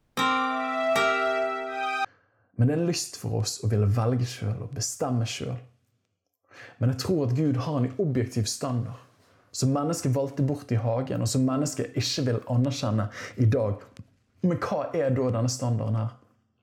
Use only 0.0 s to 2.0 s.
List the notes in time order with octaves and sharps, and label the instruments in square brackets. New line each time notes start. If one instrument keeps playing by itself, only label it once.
[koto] C4 A#4 [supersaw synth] D6
[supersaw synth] E5
[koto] G4 A#4
[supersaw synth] G5 D#6